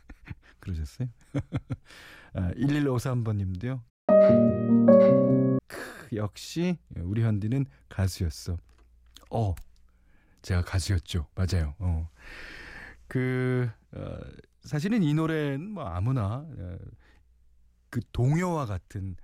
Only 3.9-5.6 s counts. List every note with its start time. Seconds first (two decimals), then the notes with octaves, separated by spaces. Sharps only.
4.09 G3 D#5
4.29 A#2
4.48 A#2
4.69 A#3
4.88 G3 C#5
5.08 C3
5.28 C3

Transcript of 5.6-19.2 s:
크, 역시 우리 현디는 가수였어. 어, 제가 가수였죠. 맞아요. 어. 그 어, 사실은 이 노래는 뭐 아무나 어, 그 동요와 같은